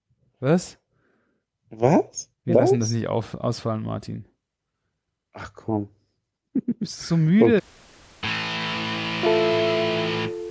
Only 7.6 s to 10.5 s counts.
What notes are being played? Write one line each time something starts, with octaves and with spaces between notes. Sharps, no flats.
A2 E3
F4 A4 E5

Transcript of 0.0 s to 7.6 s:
Was? Was? Wir Was? lassen das nicht auf, ausfallen, Martin. Ach komm. Bist du so müde?